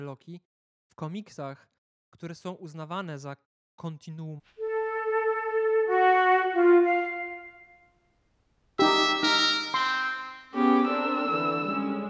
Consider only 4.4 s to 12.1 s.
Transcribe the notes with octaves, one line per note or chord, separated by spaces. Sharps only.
A4
F#4
F4
F5
D#4 G4 E5
D#4 A#4
C4 C6
B3 C#4 G4 G#4
C4 D4 A#4 E6
D3 E3
G3 G#3 C#4